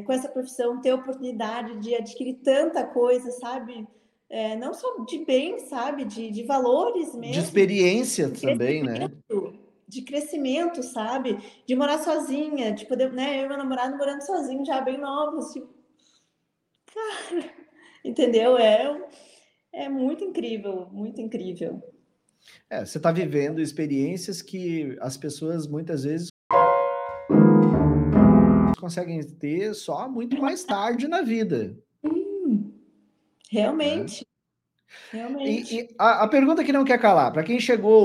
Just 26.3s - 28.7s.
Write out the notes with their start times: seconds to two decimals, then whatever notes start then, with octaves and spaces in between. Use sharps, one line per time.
26.51 B4 C#5 F5 G5 A#5 C6
27.30 D#3 F3 G#3 A#3 B3
27.73 D#2 D3
28.13 B1 E2 C3 G#3